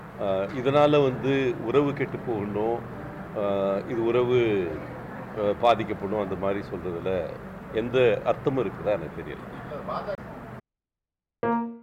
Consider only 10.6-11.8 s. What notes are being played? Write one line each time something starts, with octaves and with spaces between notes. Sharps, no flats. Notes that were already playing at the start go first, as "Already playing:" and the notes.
A#3